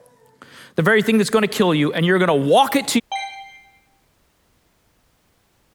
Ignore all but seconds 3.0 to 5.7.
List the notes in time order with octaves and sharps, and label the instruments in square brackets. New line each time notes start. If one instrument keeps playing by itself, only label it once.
[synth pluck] G5 C7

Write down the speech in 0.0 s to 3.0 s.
the very thing that's going to kill you, and you're going to walk it to